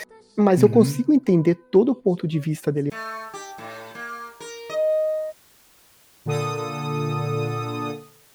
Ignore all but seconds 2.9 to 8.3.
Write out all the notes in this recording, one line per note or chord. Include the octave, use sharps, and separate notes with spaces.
A3
G4
A2
A#3
A#4
D#5
A#2 D3 A4 D#6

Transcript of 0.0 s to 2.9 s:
Mas uhum. eu consigo entender todo o ponto de vista dele.